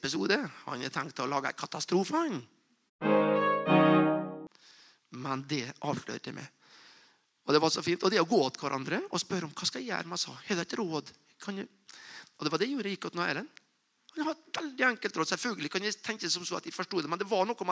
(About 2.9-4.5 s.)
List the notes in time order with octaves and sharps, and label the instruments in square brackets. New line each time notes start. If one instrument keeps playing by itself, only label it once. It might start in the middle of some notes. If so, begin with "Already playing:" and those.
[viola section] D#3 G#3 C#4 C5
C#5
D#3 F#3 C#4 D#5